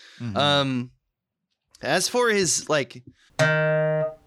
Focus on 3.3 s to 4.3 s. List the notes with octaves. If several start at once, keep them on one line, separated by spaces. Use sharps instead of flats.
D#3